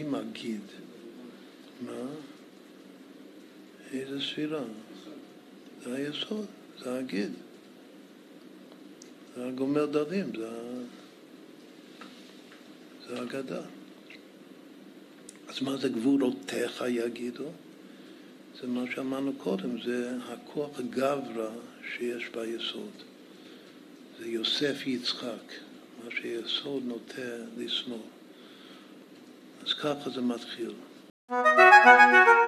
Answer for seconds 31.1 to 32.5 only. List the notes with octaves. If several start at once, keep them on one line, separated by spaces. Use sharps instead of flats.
B3
D#5
F#4 E5
G#5
B3 F#5
G#5
F#4 F#5
A#4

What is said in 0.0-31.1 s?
מגיד? מה? איזה ספירה? זה היסוד, זה הגיד. זה הגומר דרים, זה, זה הגדה. אז מה זה גבורותיך יגידו? זה מה שאמרנו קודם, זה הכוח הגברא שיש ביסוד. זה יוסף יצחק, מה שיסוד נוטה לשמאל. אז ככה זה מתחיל.